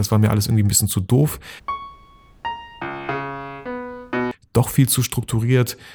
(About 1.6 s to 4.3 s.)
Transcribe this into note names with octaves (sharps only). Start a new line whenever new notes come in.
C#6
A#5
C#2
C#3
B3
B2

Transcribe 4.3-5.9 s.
doch viel zu strukturiert.